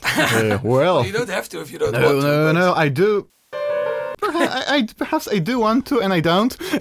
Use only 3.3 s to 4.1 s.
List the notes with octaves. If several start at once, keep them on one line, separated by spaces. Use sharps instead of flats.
C5 D5
B4 C#5
A#4 C5